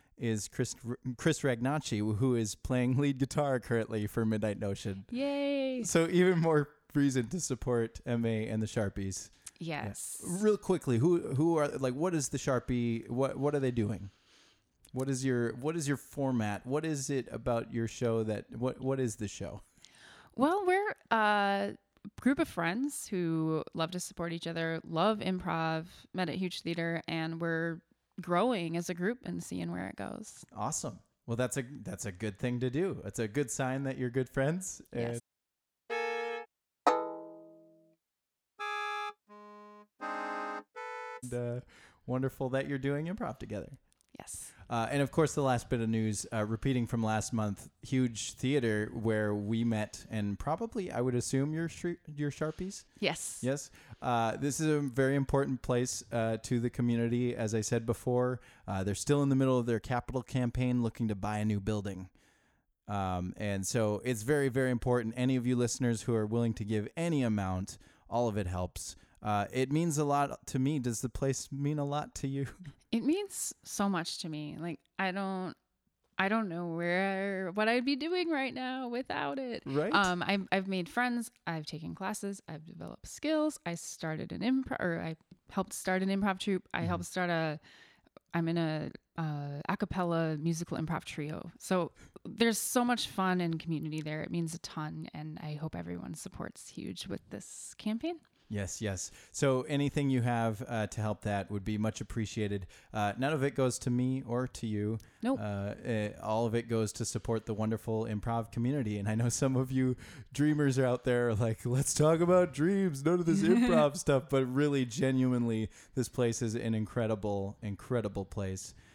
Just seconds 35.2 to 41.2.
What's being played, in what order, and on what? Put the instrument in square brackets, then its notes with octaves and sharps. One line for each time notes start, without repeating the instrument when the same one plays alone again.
[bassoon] A#3 [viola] A4 G#5
[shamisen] E3 G#3 A4
[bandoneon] G#4 G#5 D6 E6
G#3
G#3 C4 D4 D#4 G#4 C5
A4 B4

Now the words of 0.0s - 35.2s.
is Chris Chris Ragnacci, who is playing lead guitar currently for Midnight Notion. Yay! So even more reason to support MA and the Sharpies. Yes. Real quickly, who who are like what is the Sharpie? What what are they doing? What is your what is your format? What is it about your show that what what is the show? Well, we're a group of friends who love to support each other, love improv, met at Huge Theater, and we're growing as a group and seeing where it goes. Awesome. Well, that's a that's a good thing to do. It's a good sign that you're good friends, Yes.